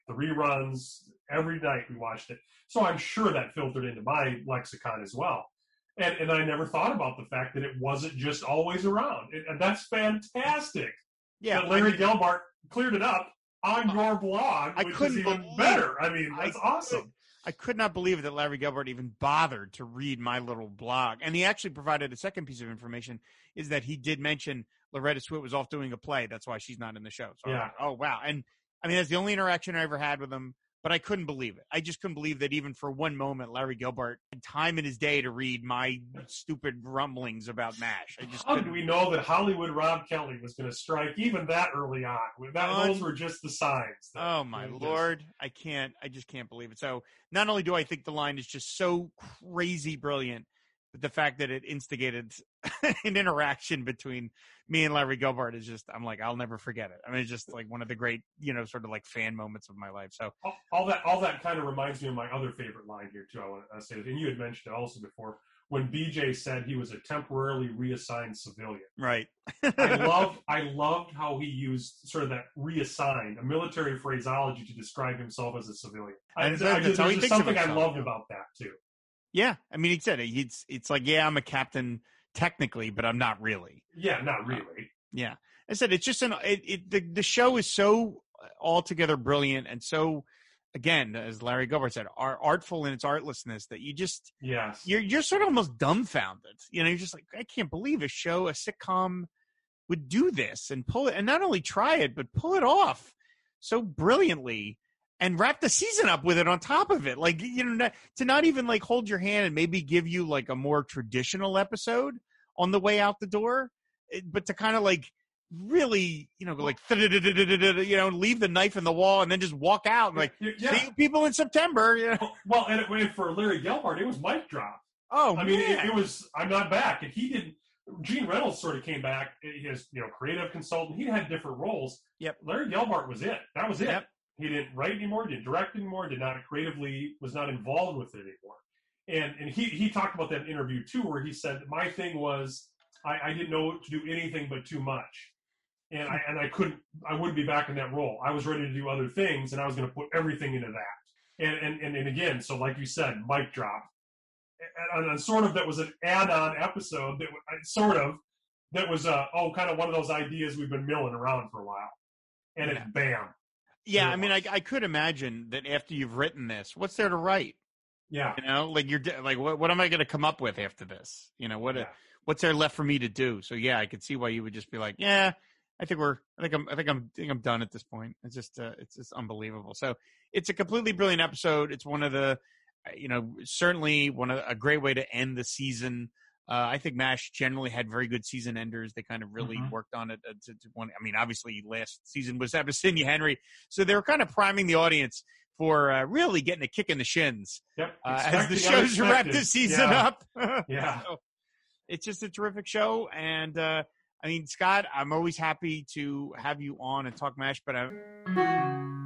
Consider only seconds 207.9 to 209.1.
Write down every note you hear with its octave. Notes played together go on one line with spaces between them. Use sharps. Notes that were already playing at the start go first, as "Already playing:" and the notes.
Already playing: G#3
F#3
E3 F#4
C#3